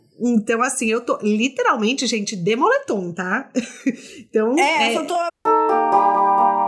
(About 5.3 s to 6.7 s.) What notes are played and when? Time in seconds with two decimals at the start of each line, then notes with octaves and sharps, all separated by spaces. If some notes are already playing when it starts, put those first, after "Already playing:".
5.45 D#4 A4
5.69 A#3 G4
5.92 G3 G4
6.14 G3
6.38 A#3